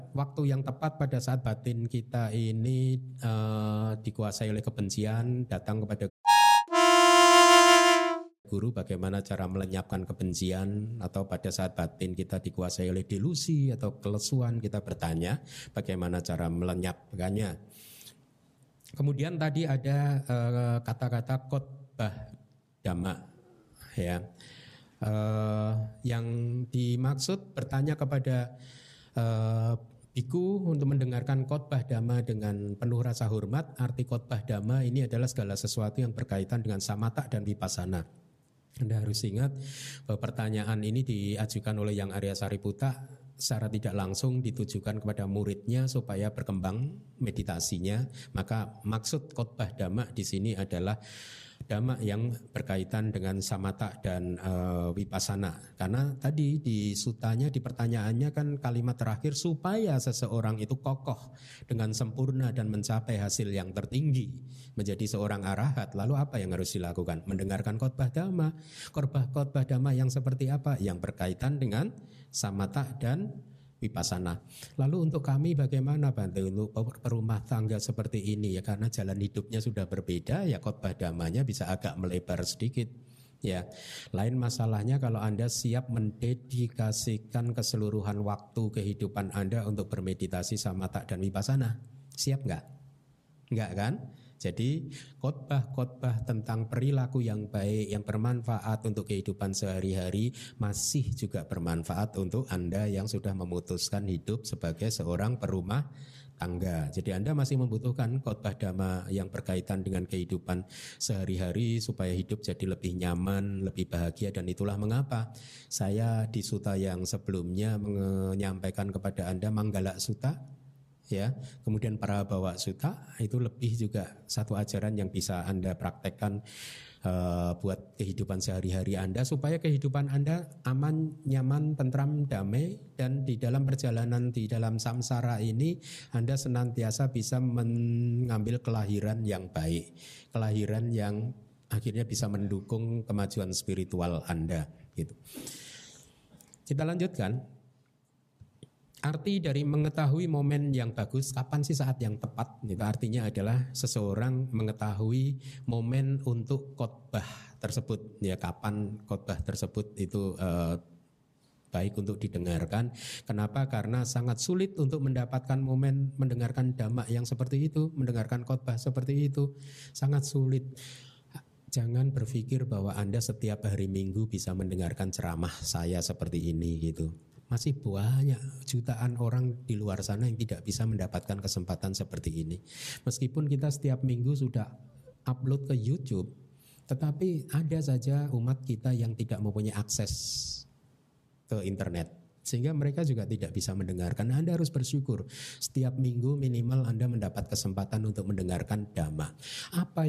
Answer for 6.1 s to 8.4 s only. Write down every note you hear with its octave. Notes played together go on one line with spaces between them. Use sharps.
G#5 A#5
E4 F4